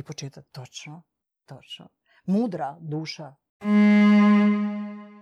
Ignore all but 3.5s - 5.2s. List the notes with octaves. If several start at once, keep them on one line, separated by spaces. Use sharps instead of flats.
G#3